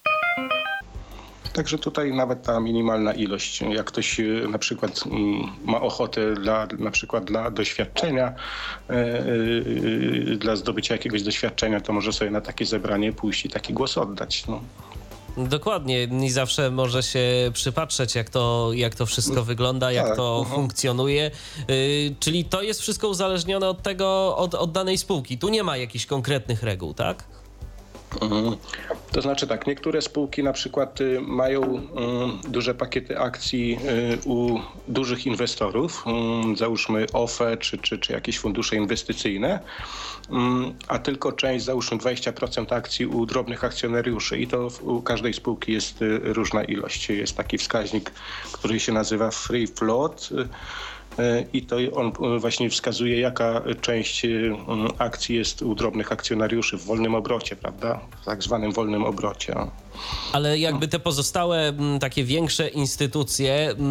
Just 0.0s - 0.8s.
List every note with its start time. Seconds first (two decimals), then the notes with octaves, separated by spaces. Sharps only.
0.06 D#5
0.23 F5
0.37 C4
0.51 D#5
0.65 G5